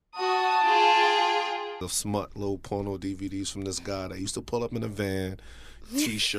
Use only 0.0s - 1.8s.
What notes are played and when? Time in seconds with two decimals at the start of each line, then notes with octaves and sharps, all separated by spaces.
0.16 F#4 A5 D#6
0.65 F4 G#4 G5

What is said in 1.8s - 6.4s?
of smut, little porno DVDs from this guy that used to pull up in a van,